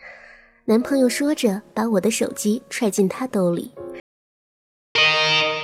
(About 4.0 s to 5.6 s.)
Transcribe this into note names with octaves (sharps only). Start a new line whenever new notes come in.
A#4 D#5